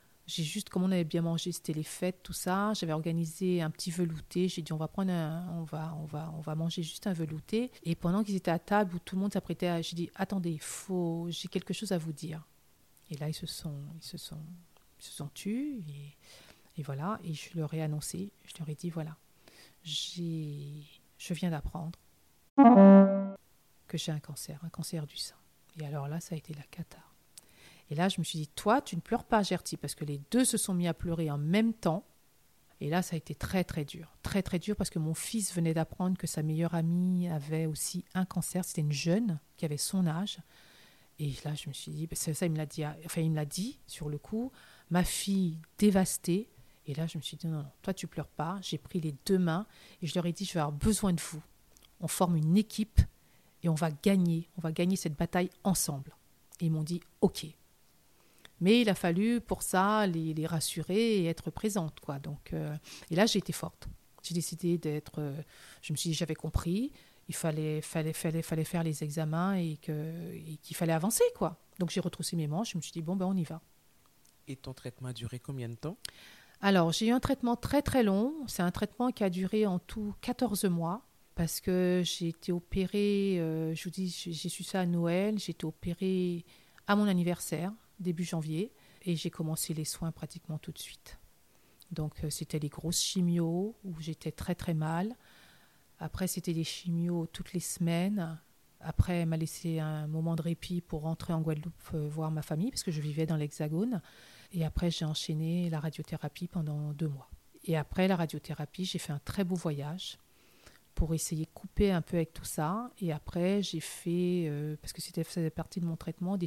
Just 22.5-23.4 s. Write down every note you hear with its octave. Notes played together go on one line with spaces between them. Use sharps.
C#4
A#3
B3
G3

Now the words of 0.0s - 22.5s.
j'ai juste, comme on avait bien mangé, c'était les fêtes, tout ça. J'avais organisé un petit velouté. J'ai dit, on va prendre un, on va, on va, on va manger juste un velouté. Et pendant qu'ils étaient à table, où tout le monde s'apprêtait, à, j'ai dit, attendez, faut, j'ai quelque chose à vous dire. Et là, ils se sont, ils se sont, ils se sont tus. Et, et voilà. Et je leur ai annoncé, je leur ai dit, voilà, je viens d'apprendre